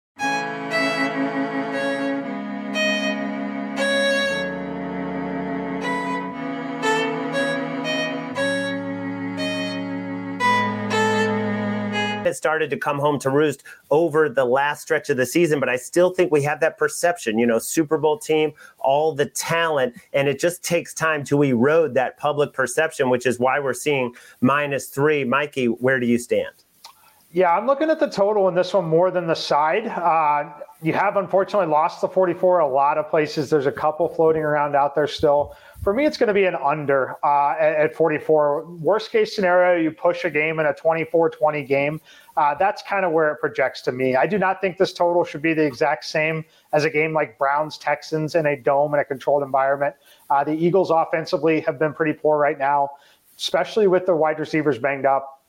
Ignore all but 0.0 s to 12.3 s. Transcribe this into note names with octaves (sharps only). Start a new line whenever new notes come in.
C#3 E3 A3 C#4 G#5
E5
C#5
C#3 G#3 B3
D#5
C#5
D#2 C#3 F#3 A3
B4
C#3 E3 B3
A4
C#5
D#5
A2 F#3 C#4 C#5
D#5
A2 G#3 B3 B4
A4
G#4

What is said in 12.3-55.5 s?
it started to come home to roost over the last stretch of the season. But I still think we have that perception, you know, Super Bowl team, all the talent, and it just takes time to erode that public perception, which is why we're seeing minus three. Mikey, where do you stand? Yeah, I'm looking at the total in this one more than the side. Uh, you have unfortunately lost the 44 a lot of places. There's a couple floating around out there still. For me, it's going to be an under uh, at 44. Worst case scenario, you push a game in a 24 20 game. Uh, that's kind of where it projects to me. I do not think this total should be the exact same as a game like Browns Texans in a dome in a controlled environment. Uh, the Eagles offensively have been pretty poor right now especially with the wide receivers banged up.